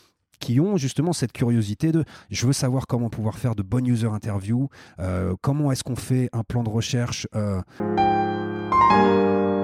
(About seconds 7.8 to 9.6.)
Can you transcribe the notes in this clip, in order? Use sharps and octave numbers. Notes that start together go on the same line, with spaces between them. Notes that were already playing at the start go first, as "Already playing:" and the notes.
Already playing: G#2 F3 G#3
G5
C6
A#5
G2 G3 A#3 G#5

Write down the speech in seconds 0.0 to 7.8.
qui ont justement cette curiosité de je veux savoir comment pouvoir faire de bonnes user interviews, euh, comment est-ce qu'on fait un plan de recherche euh,